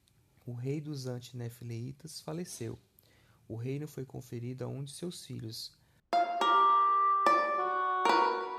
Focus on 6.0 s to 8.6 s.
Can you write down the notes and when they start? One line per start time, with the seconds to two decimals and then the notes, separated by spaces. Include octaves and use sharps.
6.13 F5
6.41 G4 A#4
7.26 D5
7.58 F#4
8.05 A#4 B4